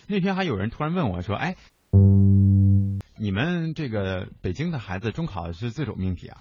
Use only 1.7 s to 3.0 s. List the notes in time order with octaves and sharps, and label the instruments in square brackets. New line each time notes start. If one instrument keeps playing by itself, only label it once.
[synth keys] G2